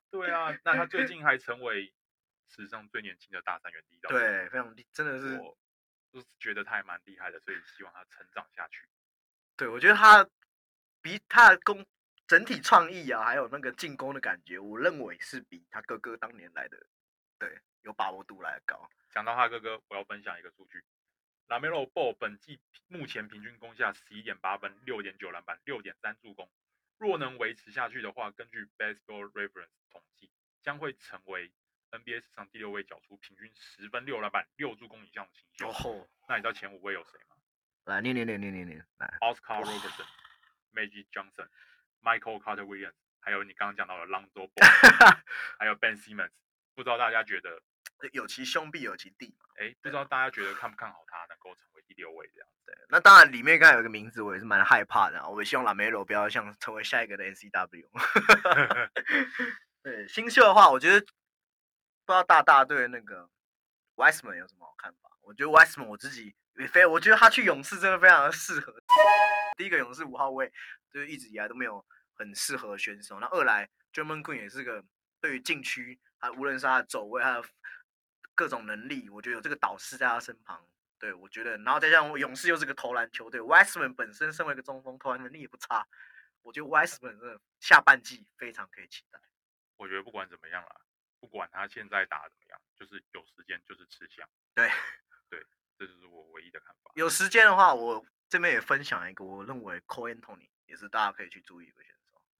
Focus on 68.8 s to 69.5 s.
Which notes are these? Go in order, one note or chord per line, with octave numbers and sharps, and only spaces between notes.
B5
D#5
G#5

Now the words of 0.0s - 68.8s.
对啊，那他最近还成为史上最年轻的大三元第一道，对，非常厉，真的是，我就是觉得他还蛮厉害的，所以希望他成长下去。对，我觉得他比他的攻。整体创意啊，还有那个进攻的感觉，我认为是比他哥哥当年来的，对，有把握度来的高。讲到他哥哥，我要分享一个数据：LaMelo Ball 本季目前平均攻下十一点八分、六点九篮板、六点三助攻。若能维持下去的话，根据 Basketball Reference 统计，将会成为 NBA 史上第六位缴出平均十分、六篮板、六助攻以上的新秀。哦，那你知道前五位有谁吗？来，念念念念念念，来，Oscar Robertson、Magic Johnson。Michael Carter Williams，还有你刚刚讲到的 Lonzo Ball，还有 Ben Simmons，不知道大家觉得有其兄必有其弟嘛？哎，不知道大家觉得看不看好他能够成为第六位这样？对，那当然里面刚才有一个名字，我也是蛮害怕的。我也希望 LaMelo 不要像成为下一个的 NCW。对，新秀的话，我觉得不知道大大对那个 Wiseman 有什么好看法？我觉得 Wiseman 我自己也非，我觉得他去勇士真的非常的适合。